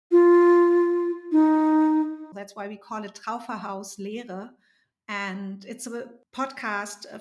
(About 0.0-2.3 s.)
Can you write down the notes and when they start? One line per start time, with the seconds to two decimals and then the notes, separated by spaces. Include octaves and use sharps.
0.11 F4
1.32 D#4